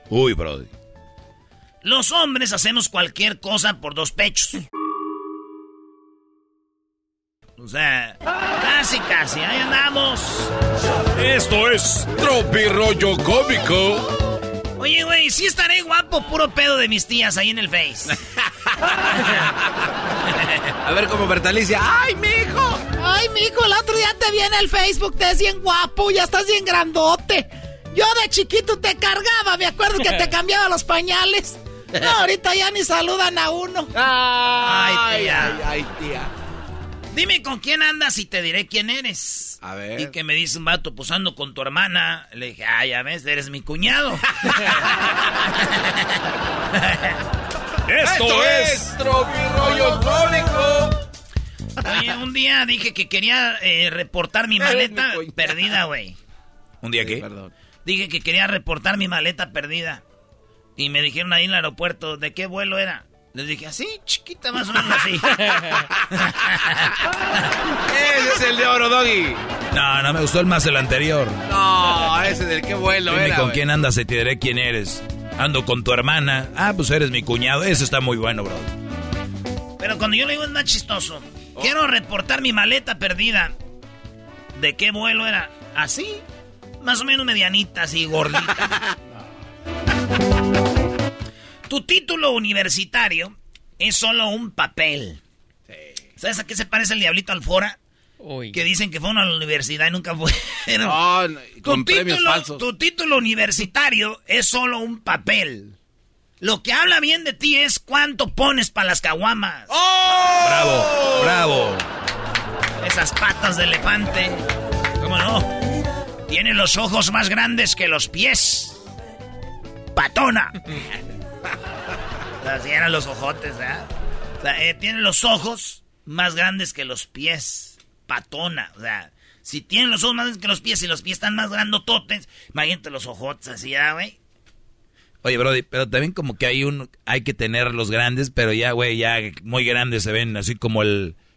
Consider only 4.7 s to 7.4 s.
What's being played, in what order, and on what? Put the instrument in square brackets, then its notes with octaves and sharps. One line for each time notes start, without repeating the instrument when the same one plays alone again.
[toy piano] D#4 G4 G#4 B5 D6 D#6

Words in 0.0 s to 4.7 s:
Uy, Brody. Los hombres hacemos cualquier cosa por dos pechos.